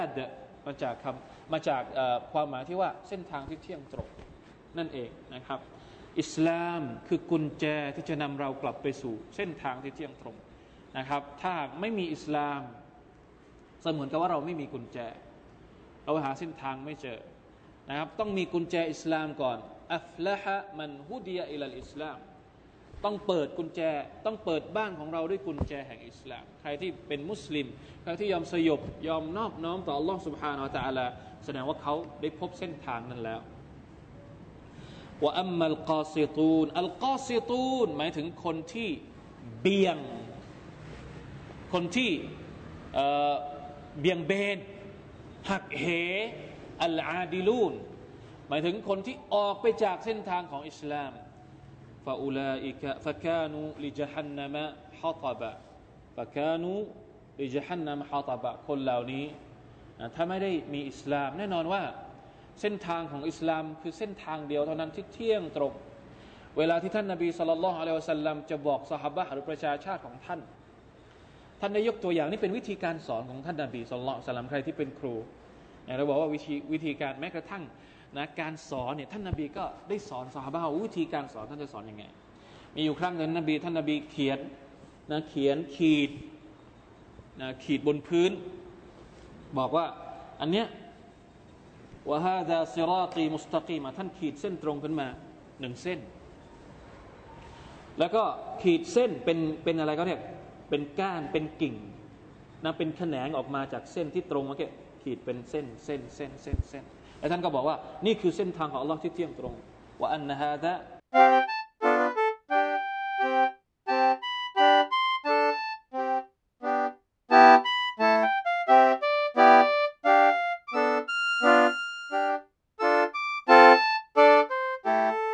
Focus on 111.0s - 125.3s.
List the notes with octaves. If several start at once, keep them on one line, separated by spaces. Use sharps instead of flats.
C4 G4 F5
G5
A5
B3 D4 F4 A4
B4
A4
D4 G4 G5
C4 G4
C4 G4 A5
B5
D4 G4 B5
C6
D4 A4 A5
C4 G4
B3 D4 G4
B3 E4 G4 A5
B5
A3 E4 A4 A5
G5
F5
C4 G4 E5
D5
B3 E4 G4 D5
D4 G4 F5
D6
B3 D4 A4 E6
F6
B3 D4 F4
D4 G4
D4 F4 A4 E6
D6
C4 F4 A4 A5
D4 A4 D5
C5
A3 E4 G4 A4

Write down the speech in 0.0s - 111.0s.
ดมาจากคำมาจากความหมายที่ว่าเส้นทางที่เที่ยงตรงนั่นเองนะครับอิสลามคือกุญแจที่จะนำเรากลับไปสู่เส้นทางที่เที่ยงตรงนะครับ ถ้าไม่มีอิสลามเสมือนกับว่าเราไม่มีกุญแจเราหาเส้นทางไม่เจอนะครับต้องมีกุญแจอิสลามก่อนอัฟละฮะมันฮุดียอิลลอิสลามต้องเปิดกุญแจต้องเปิดบ้านของเราด้วยกุญแจแห่งอิสลาม ใครที่เป็นมุสลิม ใครที่ยอมสยบยอมนอบน้อมต่อ Allah سبحانه และ تعالى แสดงว่าเขาได้พบเส้นทางนั้นแล้วว่าอัมมัลกาซิตูนอัลกาซิตูนหมายถึงคนที่เบี่ยงคนที่เบี่ยงเบนหักเหอัลอาดิลูนหมายถึงคนที่ออกไปจากเส้นทางของอิสลามฟาอูลาอิกะฟะกานูลิจฮันนามะฮัตบะฟะกานูลิจฮันนามะฮัตบะคนเหล่านี้ถ้าไม่ได้มีอิสลาม แน่นอนว่าเส้นทางของอิสลามคือเส้นทางเดียวเท่านั้นที่เที่ยงตรงเวลาที่ท่านนาบีสุลต่านละฮ์อะลัยฮิสัลลัมจะบอกสหบะหรือประชาชาติของท่านท่านได้ยกตัวอย่างนี่เป็นวิธีการสอนของท่านนาบีสุลต่านละฮ์ใครที่เป็นครูเราบอกว่าวิธีวิธีการแม้กระทั่งนะการสอนเนี่ยท่านนาบีก็ได้สอนสาบะวิธีการสอนท่านจะสอนอยังไงมีอยู่ครั้งหนึ่งนบีท่านนาบีเขียนนะเขียนขีดนะขีดบนพื้นบอกว่าอันเนี้ยว่าฮาดาซิราตีมุสตะกีมาท่านขีดเส้นตรงขึ้นมาหนึ่งเส้นแล้วก็ขีดเส้นเป็นเป็นอะไรก็เนี่ยเป็นก้านเป็นกิ่งนะเป็นแขนงออกมาจากเส้นที่ตรงมื่อกี้ขีดเป็นเส้นเส้นเส้นเส้นเส้นแล้วท่านก็บอกว่า นี่คือเส้นทางของ Allah ที่เที่ยงตรง ว่าอันนะฮะดะ